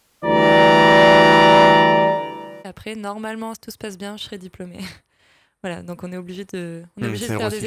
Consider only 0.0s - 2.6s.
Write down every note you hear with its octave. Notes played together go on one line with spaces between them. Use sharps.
D2 E3 G3 D5 A#5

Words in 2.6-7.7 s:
Après, normalement, si tout se passe bien, je serai diplômée. voilà, donc on est obligé de, on est Mmh, obligé c'est de le faire des